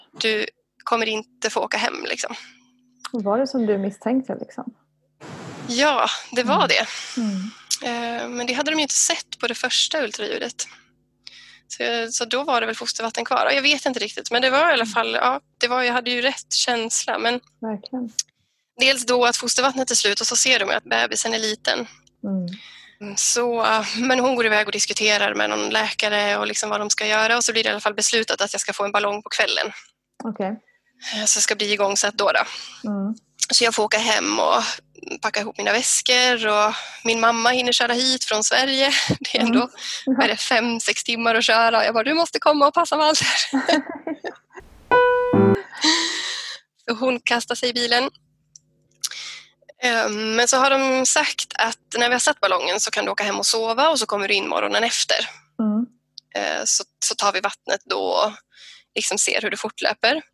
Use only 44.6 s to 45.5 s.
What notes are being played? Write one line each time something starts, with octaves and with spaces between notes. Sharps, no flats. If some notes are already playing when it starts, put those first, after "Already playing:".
B4
A2 G3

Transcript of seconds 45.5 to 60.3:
så hon kastar sig i bilen. Ehm, men så har de sagt att när vi har satt ballongen så kan du åka hem och sova och så kommer du in morgonen efter. Mm. Ehm, så, så tar vi vattnet då och liksom ser hur det fortlöper.